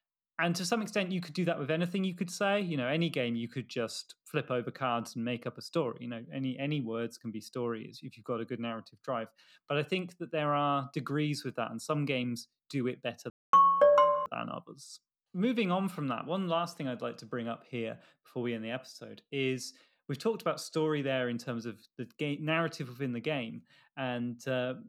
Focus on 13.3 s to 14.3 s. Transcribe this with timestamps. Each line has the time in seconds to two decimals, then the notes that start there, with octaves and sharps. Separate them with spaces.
13.53 C#6
13.81 D5
13.98 C6